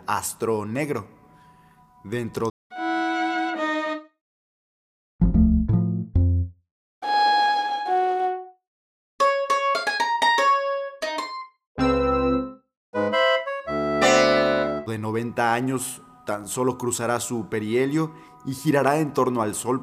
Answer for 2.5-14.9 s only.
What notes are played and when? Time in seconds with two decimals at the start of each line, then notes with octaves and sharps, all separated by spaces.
2.75 E4 F#5
3.57 D#4 D#5
5.21 G#1 F3
5.34 D#1 C#2 F3 A3
5.69 A2 F3
6.15 F2
7.06 G#5
7.88 F#4
9.20 C#5
9.50 C#5
9.75 F5
9.87 G#5
10.00 A#5
10.22 A#5
10.38 C#5
11.02 D#4
11.18 C6
11.78 C#2 C4 B4 E6
12.94 G#2 G#3 B4
13.12 C5 E5 B5
13.46 C#5
13.67 D2 E5
14.01 B3 C4 D5